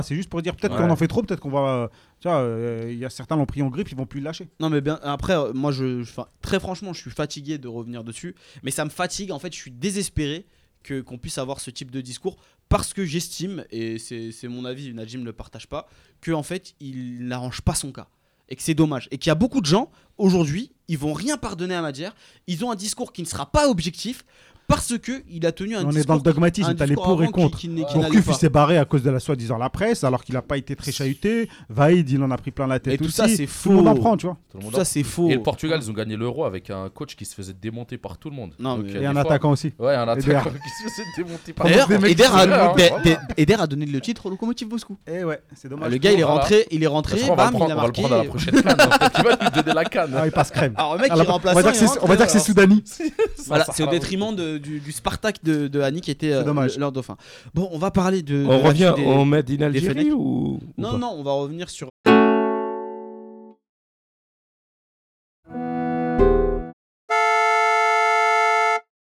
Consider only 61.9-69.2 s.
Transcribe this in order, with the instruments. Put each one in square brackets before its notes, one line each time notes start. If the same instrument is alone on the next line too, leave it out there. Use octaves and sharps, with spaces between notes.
[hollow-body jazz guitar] A3 C#4 F#4
[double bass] E3 B3
[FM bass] D#1 [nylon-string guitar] G4 G#4 C5
[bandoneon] A4 F5